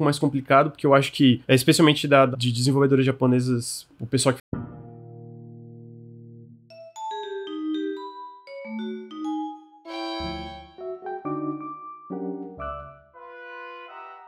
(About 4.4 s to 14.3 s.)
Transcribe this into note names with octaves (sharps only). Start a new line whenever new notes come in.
A#2 D#3 A#3
E5
A5
G#4
G4
D#4
G4
B5
C#5
A3
F#4
D#4
G#5
E4 C#5 G5
D2 F3
F#4 E5
F#4 G#4 G5
D3 D4 D#4 F#4 D6
D6
F#3 C#4 D4 G4 A#4 F#5
C#2 D5 E5 D6 E6 F#6
F4 B4
G4 D#5 E5 F#5 A#5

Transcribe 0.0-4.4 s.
mais complicado, porque eu acho que, é, especialmente da, de desenvolvedoras japonesas, o pessoal que